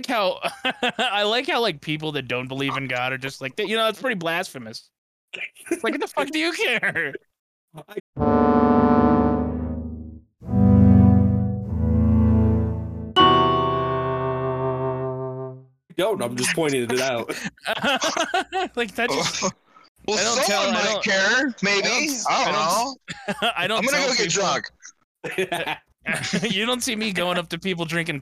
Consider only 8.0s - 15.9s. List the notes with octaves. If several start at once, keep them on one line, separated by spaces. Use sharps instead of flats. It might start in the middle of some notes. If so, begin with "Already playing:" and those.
D#2 G#2 D3 B3
C#2 F#2 A#2 E3 G3 B3
E2 A2 A3
E2 C3 F#4 C#6 F#7